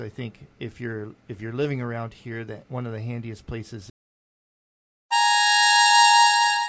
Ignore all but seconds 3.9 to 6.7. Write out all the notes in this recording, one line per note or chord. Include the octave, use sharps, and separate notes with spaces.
G#5 A#5